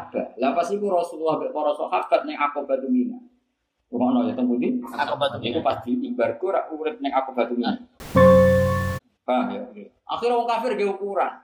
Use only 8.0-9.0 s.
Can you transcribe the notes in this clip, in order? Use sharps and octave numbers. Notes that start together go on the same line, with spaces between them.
F#2 C3 C5 C#6 A6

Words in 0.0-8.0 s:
Ka'bah. Lah pas iku Rasulullah para sahabat ning Aqabah Mina. Rumono ya teng pundi? Aqabah Mina. Iku pas diimbarku ra urip ning Aqabah Mina.